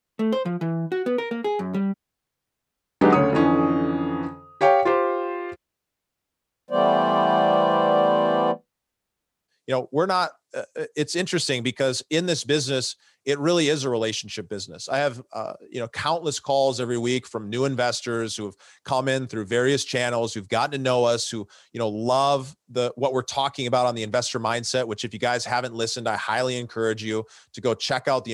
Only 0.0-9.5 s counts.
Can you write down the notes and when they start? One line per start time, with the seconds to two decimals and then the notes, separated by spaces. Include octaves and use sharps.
0.19 A3
0.32 C5
0.46 F3
0.61 E3
0.92 F#4
1.06 B3
1.18 A#4
1.31 A#3
1.44 G#4
1.59 F#2
1.74 G3
3.01 D3 F#3 G#3 B3 D#4 G4
3.12 D2 C#3 C#5 D#6
3.33 F2 D3 E3 C#4
4.61 G4 C#5 F5 G5
4.85 F4 G4 C5
6.70 E3 G3 A3 B3 C5 D5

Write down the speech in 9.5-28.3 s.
You know, we're not, uh, it's interesting because in this business, it really is a relationship business. I have, uh, you know, countless calls every week from new investors who have come in through various channels, who've gotten to know us, who, you know, love the what we're talking about on the investor mindset. Which, if you guys haven't listened, I highly encourage you to go check out the